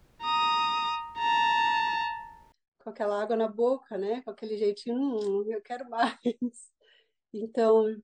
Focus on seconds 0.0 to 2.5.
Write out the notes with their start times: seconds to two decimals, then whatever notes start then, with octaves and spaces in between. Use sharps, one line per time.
0.22 A#5 D#6
1.18 A5 A#5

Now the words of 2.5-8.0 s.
com aquela água na boca, né? Com aquele jeitinho, hum, eu quero mais. Então,